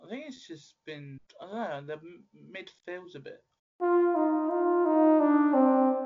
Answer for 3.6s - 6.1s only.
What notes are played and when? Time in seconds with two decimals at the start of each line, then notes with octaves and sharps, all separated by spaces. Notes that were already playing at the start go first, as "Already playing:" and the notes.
3.81 F4
4.15 D#4
4.50 F4
4.86 D#4
5.20 D4
5.54 C4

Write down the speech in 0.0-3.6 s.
I think it's just been. I don't know. The midfield's a bit